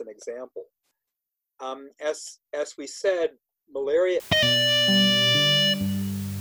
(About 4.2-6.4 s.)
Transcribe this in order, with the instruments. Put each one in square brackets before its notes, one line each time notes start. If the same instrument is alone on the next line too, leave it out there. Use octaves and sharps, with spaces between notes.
[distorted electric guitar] D#5
[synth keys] B2 [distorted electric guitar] D5
[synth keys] G3
D3
G2